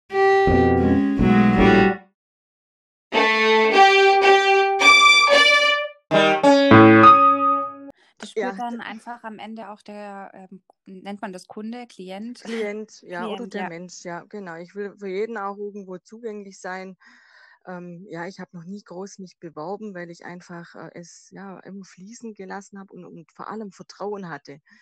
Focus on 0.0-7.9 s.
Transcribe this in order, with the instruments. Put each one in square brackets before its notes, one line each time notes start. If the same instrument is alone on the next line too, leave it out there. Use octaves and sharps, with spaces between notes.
[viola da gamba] G4
[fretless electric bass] F2 B2
[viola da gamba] G#3 C#4
[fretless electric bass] B1 [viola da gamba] F#3 G#3 A3
[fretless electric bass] A#1 A2 [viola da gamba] G3 F#4
[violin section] A3
G4
G4
D6
D5
[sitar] D#3 G3
C#4
[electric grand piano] A2
D#6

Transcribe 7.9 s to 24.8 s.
das spürt ja, dann einfach am Ende auch der, ähm, nennt man das Kunde, Klient? Klient, ja, oder Klient, der ja. Mensch, ja, genau. Ich will für jeden auch irgendwo zugänglich sein. Ähm, ja, ich habe noch nie groß mich beworben, weil ich einfach äh, es ja immer fließen gelassen habe und, und vor allem Vertrauen hatte.